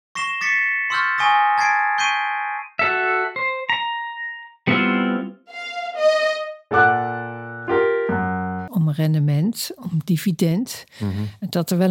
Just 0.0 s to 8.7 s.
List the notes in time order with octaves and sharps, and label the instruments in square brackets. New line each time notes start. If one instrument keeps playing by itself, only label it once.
[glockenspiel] C#6 A#6 C7 E7 G7
D6 A6 B6 C#7
C6 C#6 E6 F6 G6 A6
G#5 C#6 D#6 A#6
A5 G#6 A6 C7 D7
C#6 G6 B6 C7 D7 D#7
[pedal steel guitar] F#4 A4 E5
C5
A#5
G3 B3 C4 E4 F4
[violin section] F5
D#5
[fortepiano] A#2 A4 F#5 D6 F#6
F4 G4 A#4
F#2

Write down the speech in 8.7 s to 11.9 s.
om rendement, om dividend. En dat er wel